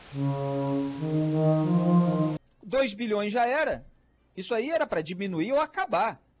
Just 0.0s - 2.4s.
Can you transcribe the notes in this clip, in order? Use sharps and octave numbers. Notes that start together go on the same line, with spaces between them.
C#3
D#3
D#3
F3
F3
D#3